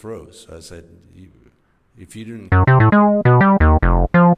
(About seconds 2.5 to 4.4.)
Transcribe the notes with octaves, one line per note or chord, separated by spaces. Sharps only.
F#2
C3
A2
G#3
B2
G3
D#2
F1
F3